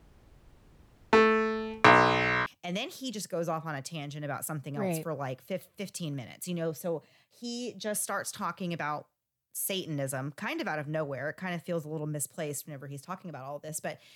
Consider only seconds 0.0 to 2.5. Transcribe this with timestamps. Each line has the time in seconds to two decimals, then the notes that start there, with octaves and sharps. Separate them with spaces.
1.13 A3
1.84 B1